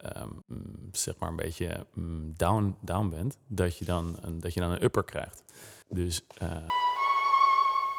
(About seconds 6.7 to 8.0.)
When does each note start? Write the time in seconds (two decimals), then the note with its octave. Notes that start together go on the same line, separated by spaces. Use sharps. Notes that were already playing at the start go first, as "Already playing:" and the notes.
Already playing: B5
6.98 C#6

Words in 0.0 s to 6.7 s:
um, zeg maar een beetje um, down, down bent, dat je, dan een, dat je dan een upper krijgt. Dus uh,